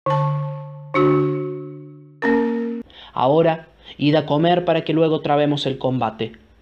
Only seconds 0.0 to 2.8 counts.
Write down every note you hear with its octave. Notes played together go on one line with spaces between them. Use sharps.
D3 A5
D3 D4 F#4
A#3 C#4 A#4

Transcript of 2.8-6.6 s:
Ahora, id a comer para que luego trabemos el combate.